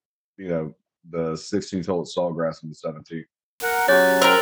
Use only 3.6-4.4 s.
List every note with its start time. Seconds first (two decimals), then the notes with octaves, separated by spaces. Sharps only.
3.63 A#4 F#5
3.88 F#3 C#4 G4 G#4 C#5 F#6 A6
4.22 F#4 A#4 C5 G5 A#5 E6